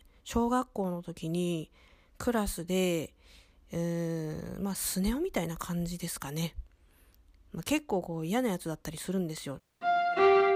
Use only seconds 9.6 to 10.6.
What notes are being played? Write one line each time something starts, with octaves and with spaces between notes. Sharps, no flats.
F5
G4 F5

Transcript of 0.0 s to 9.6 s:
小学校の時に、クラスで、うーん、まあ、スネ夫みたいな感じですかね。まあ、結構こう嫌なやつだったりするんですよ。